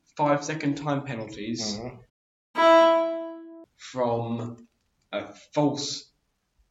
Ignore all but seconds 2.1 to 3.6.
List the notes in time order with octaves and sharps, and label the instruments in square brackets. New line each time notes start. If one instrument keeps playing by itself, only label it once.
[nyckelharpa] E4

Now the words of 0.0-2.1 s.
five second time penalties Mhm.